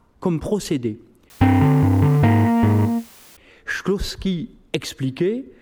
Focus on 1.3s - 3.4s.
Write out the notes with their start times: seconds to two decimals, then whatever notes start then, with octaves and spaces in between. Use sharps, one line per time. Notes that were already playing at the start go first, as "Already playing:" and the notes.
1.41 G2 C4
1.61 D3
1.83 G2
2.02 D3
2.23 G#2 A#3
2.63 G#2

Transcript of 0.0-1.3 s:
comme procédé,